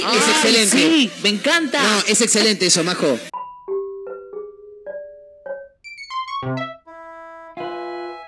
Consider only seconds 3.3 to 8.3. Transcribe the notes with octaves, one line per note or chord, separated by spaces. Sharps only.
B5
G4
B4
G#4
D5
C#5
D7
C#7
C6
C#6
C3
E5
E4
F4 B4 E5 G#5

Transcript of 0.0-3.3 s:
Es Ay, excelente. Sí, me encanta. No, es excelente eso, Majo.